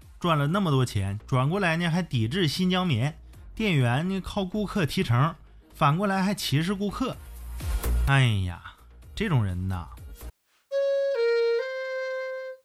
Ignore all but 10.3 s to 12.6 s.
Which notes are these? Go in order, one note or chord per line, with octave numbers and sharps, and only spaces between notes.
C#5
A#4
C5